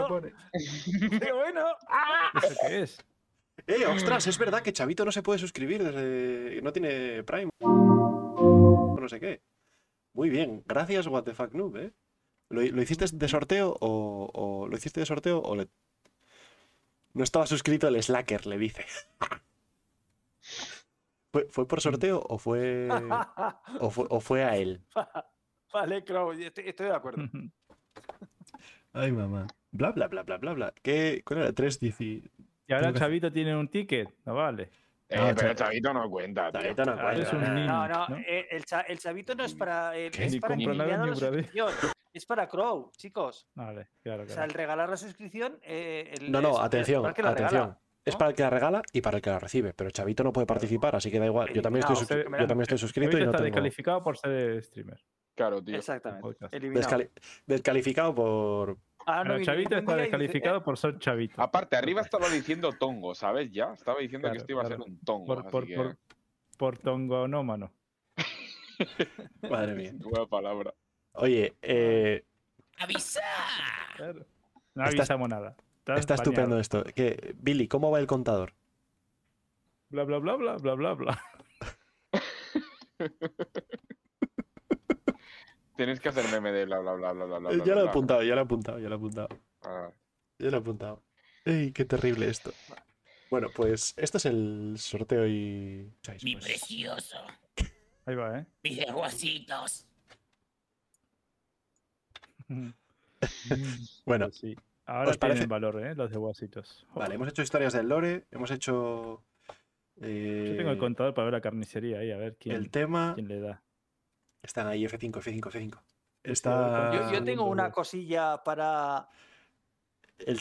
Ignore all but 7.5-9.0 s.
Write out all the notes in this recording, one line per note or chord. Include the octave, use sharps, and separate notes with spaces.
A#2 G3 A#3 D#4 G4
G2 F3 A#3 F4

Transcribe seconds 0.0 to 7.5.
Chavito. pone. ¡Qué bueno! ¿Eso qué es? ¡Eh, ostras! Es verdad que Chavito no se puede suscribir desde. No tiene Prime